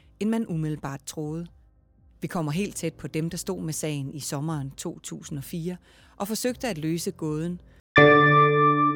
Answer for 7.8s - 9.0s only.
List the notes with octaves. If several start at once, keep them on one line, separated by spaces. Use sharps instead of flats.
D3 D6 A6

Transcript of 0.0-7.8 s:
end man umiddelbart troede. Vi kommer helt tæt på dem, der stod med sagen i sommeren 2004 og forsøgte at løse gåden